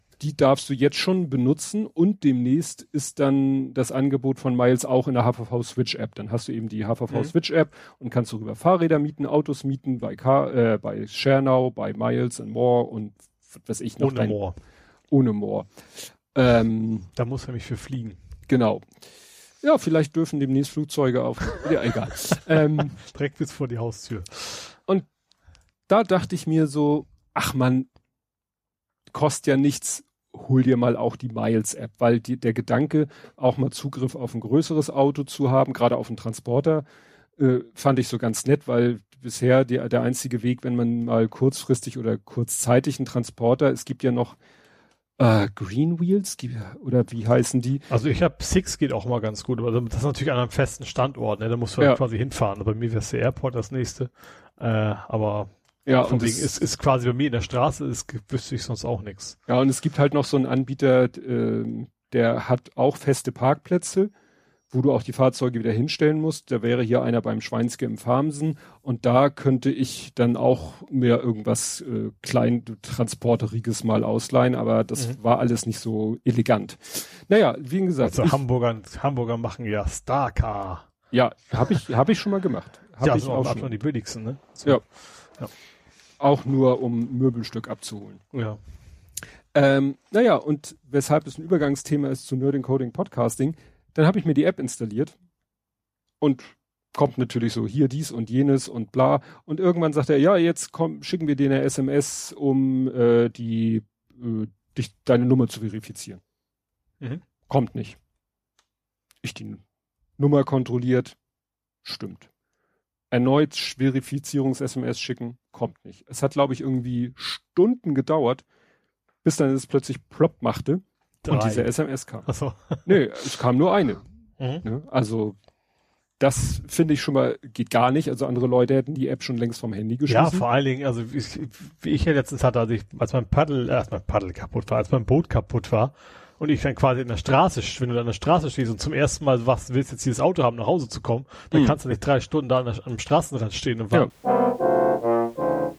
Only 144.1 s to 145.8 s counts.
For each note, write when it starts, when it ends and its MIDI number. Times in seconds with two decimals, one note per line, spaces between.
144.26 144.50 48
144.26 144.50 55
144.26 144.50 58
144.26 144.50 59
144.60 144.94 35
144.60 144.94 49
144.60 144.94 57
144.60 144.94 65
144.60 144.94 66
144.60 144.94 72
145.02 145.24 46
145.38 145.67 38
145.38 145.67 49
145.38 145.67 52
145.38 145.67 72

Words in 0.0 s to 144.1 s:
die darfst du jetzt schon benutzen und demnächst ist dann das Angebot von Miles auch in der HVV Switch App. Dann hast du eben die HVV mhm. Switch App und kannst darüber Fahrräder mieten, Autos mieten bei Car, äh, bei ShareNow, bei Miles and More und was ich noch. Ohne More. Ohne More. Ähm, da muss er mich für fliegen. Genau. Ja, vielleicht dürfen demnächst Flugzeuge auf. ja, egal. ähm, Direkt bis vor die Haustür. Und da dachte ich mir so, ach man, kostet ja nichts, hol dir mal auch die Miles-App, weil die, der Gedanke, auch mal Zugriff auf ein größeres Auto zu haben, gerade auf einen Transporter, äh, fand ich so ganz nett, weil bisher die, der einzige Weg, wenn man mal kurzfristig oder kurzzeitig einen Transporter, es gibt ja noch äh, Green Wheels oder wie heißen die? Also ich habe Six geht auch mal ganz gut, aber das ist natürlich an einem festen Standort, ne? da musst du ja. quasi hinfahren. Bei mir wäre es der Airport das nächste, äh, aber ja, und wegen, ist, ist quasi bei mir in der Straße, ist, wüsste ich sonst auch nichts. Ja, und es gibt halt noch so einen Anbieter, äh, der hat auch feste Parkplätze, wo du auch die Fahrzeuge wieder hinstellen musst. Da wäre hier einer beim Schweinske im Farmsen und da könnte ich dann auch mir irgendwas äh, klein transporteriges mal ausleihen, aber das mhm. war alles nicht so elegant. Naja, wie gesagt. Also Hamburger, Hamburger machen ja Starcar. Ja, habe ich, hab ich schon mal gemacht. Hab ja, ich so auch schon die billigsten, ne? So. Ja. Ja. Auch nur, um Möbelstück abzuholen. Ja. Ähm, naja, und weshalb es ein Übergangsthema ist zu Nerding Coding Podcasting, dann habe ich mir die App installiert und kommt natürlich so hier dies und jenes und bla. Und irgendwann sagt er, ja, jetzt komm, schicken wir dir eine SMS, um äh, die äh, dich deine Nummer zu verifizieren. Mhm. Kommt nicht. Ich die Nummer kontrolliert, stimmt erneut Verifizierungs-SMS schicken, kommt nicht. Es hat, glaube ich, irgendwie Stunden gedauert, bis dann es plötzlich plopp machte Drei. und diese SMS kam. Ach so. nee, es kam nur eine. Mhm. Ne? Also das finde ich schon mal, geht gar nicht. Also andere Leute hätten die App schon längst vom Handy geschossen. Ja, vor allen Dingen, also ich, wie ich ja letztens hatte, als ich, als mein Paddel, äh, als mein Paddel kaputt war, als mein Boot kaputt war, und ich dann quasi in der Straße, wenn du an der Straße stehst und zum ersten Mal was willst jetzt dieses Auto haben, nach Hause zu kommen, dann mhm. kannst du nicht drei Stunden da der, am Straßenrand stehen und warten, ja.